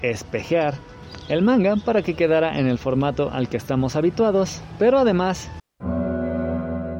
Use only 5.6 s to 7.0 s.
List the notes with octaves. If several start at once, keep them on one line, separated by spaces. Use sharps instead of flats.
E2 F#3